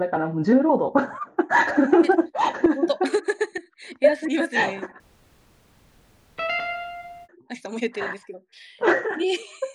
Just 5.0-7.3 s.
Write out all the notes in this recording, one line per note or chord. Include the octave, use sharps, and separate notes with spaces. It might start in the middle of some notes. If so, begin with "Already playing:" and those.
E5
F5
F5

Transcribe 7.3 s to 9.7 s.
あきさんも言ってるんですけど。